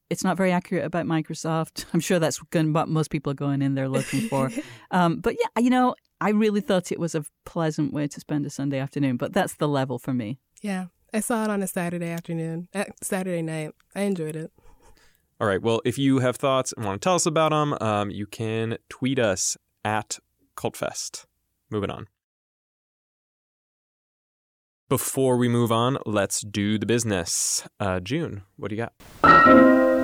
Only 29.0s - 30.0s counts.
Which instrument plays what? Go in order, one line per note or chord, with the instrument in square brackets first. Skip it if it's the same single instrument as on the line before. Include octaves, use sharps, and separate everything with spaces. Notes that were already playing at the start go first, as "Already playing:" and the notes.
[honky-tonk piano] E6 F6 A#6
C4 E4 D#5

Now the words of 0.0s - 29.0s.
It's not very accurate about Microsoft. I'm sure that's what most people are going in there looking for. um, but yeah, you know, I really thought it was a pleasant way to spend a Sunday afternoon. But that's the level for me. Yeah. I saw it on a Saturday afternoon, uh, Saturday night. I enjoyed it. All right. Well, if you have thoughts and want to tell us about them, um, you can tweet us at Cultfest. Moving on. Before we move on, let's do the business. Uh, June, what do you got?